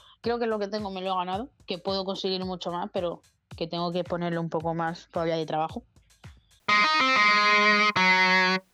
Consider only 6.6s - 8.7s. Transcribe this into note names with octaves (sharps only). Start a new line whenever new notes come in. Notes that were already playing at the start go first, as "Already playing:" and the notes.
G#3
D#4
C4
G#3
F#3